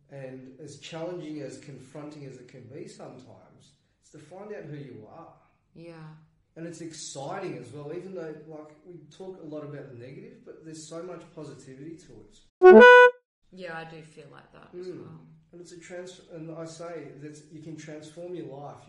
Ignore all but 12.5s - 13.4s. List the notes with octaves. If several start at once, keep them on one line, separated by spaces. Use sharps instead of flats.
F#4
A3
B4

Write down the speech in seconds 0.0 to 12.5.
And as challenging as confronting as it can be sometimes, it's to find out who you are. Yeah. And it's exciting as well, even though, like, we talk a lot about the negative, but there's so much positivity to it.